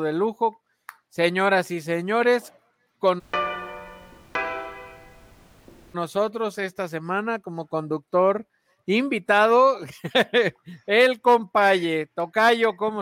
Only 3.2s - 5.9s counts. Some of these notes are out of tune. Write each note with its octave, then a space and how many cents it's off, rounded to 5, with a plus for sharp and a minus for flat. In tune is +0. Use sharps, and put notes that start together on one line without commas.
F#3 -40 B4 +0 D5 +10
E4 +0 G4 +0 B4 +20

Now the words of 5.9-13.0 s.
nosotros esta semana como conductor invitado, el compaye. Tocayo, ¿cómo